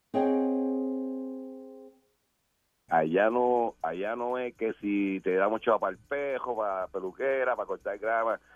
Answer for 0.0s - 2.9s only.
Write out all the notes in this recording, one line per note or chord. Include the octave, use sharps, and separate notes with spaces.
C4 G#4 C#5 D#5 F#5 G5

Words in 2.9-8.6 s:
Allá no, allá no es que si te damos chava para el pejo, para peluquera, para cortar grama,